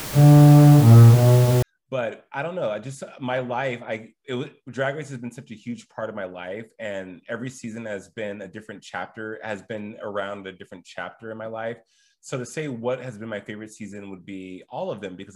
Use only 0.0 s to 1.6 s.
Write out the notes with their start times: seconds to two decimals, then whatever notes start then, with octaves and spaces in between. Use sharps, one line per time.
0.14 D3
0.82 A#2
1.14 B2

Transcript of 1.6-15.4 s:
But I don't know. I just my life. I it was, Drag Race has been such a huge part of my life, and every season has been a different chapter. Has been around a different chapter in my life. So to say what has been my favorite season would be all of them because